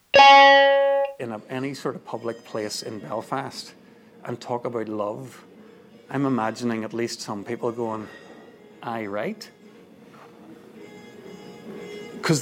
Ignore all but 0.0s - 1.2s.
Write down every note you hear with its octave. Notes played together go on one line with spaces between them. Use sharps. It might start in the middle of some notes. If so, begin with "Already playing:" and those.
C#5 G#5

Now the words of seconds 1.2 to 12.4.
in a, any sort of public place in Belfast and talk about love, I'm imagining at least some people going, "I right?" Because